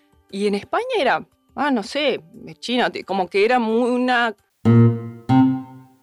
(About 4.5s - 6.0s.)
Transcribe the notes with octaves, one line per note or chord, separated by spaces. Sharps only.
A#2
C3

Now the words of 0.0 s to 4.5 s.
Y en España era, ah, no sé, chino, como que era muy una